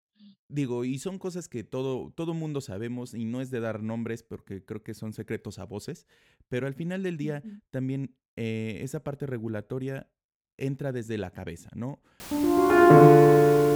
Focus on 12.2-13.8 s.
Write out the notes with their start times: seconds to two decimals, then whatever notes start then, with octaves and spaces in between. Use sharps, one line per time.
12.31 D4
12.44 F4
12.57 F#4
12.70 F4 G#4
12.83 F#4
12.90 D3